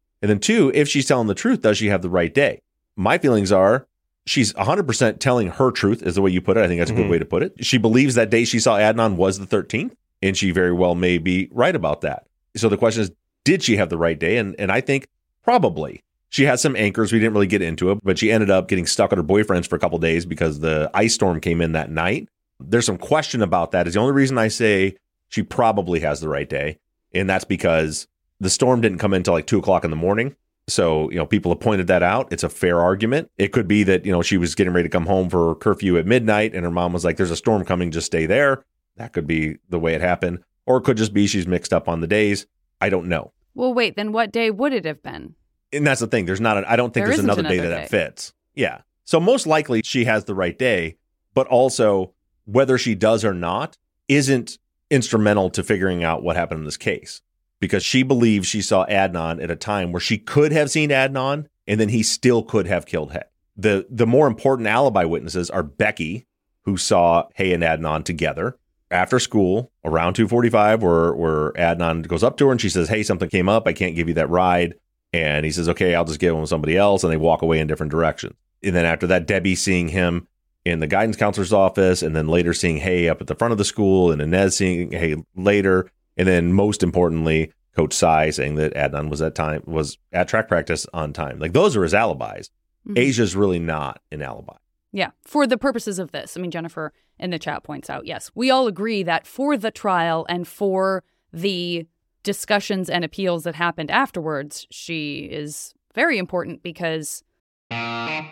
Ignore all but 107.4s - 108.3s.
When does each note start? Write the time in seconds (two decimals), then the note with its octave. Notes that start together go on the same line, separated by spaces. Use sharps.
107.71 A#2
108.07 D#3